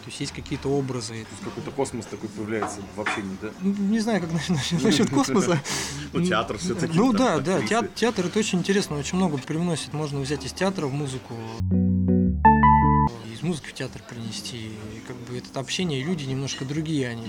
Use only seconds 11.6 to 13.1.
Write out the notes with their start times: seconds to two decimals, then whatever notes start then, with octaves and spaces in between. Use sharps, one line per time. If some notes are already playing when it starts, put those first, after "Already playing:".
Already playing: F#2
11.71 F#3 B3
11.89 F#2
12.08 F#3 B3
12.27 D2
12.45 D3 A3 A5
12.63 D2 B5
12.82 D3 A3